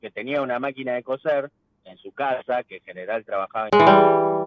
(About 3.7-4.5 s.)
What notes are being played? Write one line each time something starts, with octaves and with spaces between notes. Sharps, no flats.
G#3
E3
G3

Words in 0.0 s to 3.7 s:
que tenía una máquina de coser en su casa, que en general trabajaba